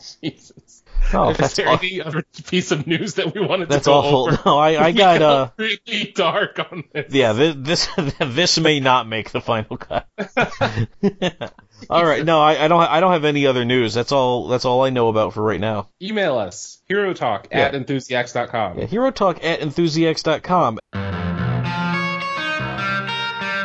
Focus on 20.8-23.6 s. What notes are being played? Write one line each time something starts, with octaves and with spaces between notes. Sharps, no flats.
G2
F2
B1
F3
C#5
C#5
D#4
C2
G3
A#4
G3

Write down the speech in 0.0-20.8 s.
Jesus. Oh, Is that's there aw- any other piece of news that we wanted that's to go awful. over? No, I I We got uh. really dark on this. Yeah, this this, this may not make the final cut. all right, no, I, I don't I don't have any other news. That's all that's all I know about for right now. Email us, herotalk Yeah. at enthusiacs.com. Yeah, Hero Talk at enthusiacs.com.